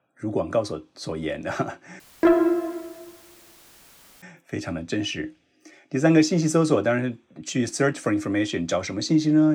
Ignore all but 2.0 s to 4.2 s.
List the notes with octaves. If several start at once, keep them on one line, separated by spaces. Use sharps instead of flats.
E4 F4 E5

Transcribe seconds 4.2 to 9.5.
非常的真实。第三个信息搜索，当然是去 search for information，找什么信息呢？